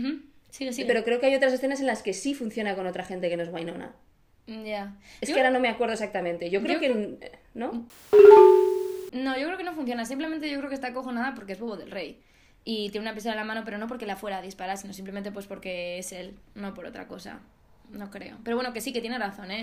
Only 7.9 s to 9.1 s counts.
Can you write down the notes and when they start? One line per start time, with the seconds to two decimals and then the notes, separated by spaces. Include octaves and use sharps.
8.13 G#4
8.19 G4
8.25 G#4
8.31 A5
8.37 F#4